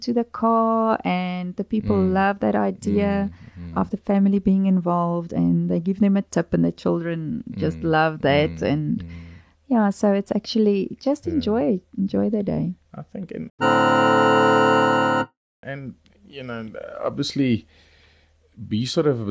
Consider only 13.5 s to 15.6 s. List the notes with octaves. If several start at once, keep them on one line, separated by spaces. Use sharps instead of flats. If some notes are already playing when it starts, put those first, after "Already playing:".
A2 D3 C4 A#5 F6 F#6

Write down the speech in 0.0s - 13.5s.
to the car. And the people mm. love that idea of the family being involved, and they give them a tip, and the children just love that. And yeah, so it's actually just enjoy enjoy the day. I think, and,